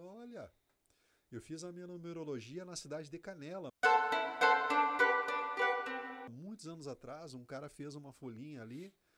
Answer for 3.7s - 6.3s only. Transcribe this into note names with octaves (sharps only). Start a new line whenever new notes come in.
A4 C5 F#5
E4
A4 C5 F#5
D4
G4 B4 F#5
D4
G4 B4 F#5
C4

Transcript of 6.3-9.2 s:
muitos anos atrás. Um cara fez uma folhinha ali